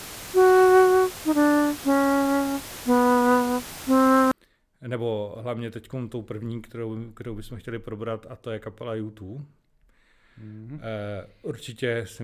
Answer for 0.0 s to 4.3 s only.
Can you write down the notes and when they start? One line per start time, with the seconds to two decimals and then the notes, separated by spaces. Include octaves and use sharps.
0.34 F#4
1.25 D#4
1.35 D4
1.85 C#4
2.86 B3
3.87 C4